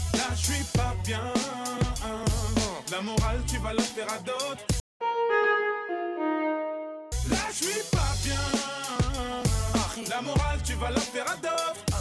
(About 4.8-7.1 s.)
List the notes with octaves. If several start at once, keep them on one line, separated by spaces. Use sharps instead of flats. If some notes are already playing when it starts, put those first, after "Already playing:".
A#4
G#4
F4
D#4